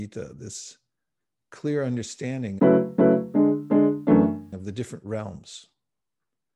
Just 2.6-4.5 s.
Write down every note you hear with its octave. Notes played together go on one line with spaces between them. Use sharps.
C#3 F#3 A3 E4 B4
C#3 F#3 A3 E4 B4
D3 G#3 D4
D3 G#3 D4
F#2 E3 A3 D4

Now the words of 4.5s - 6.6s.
of the different realms.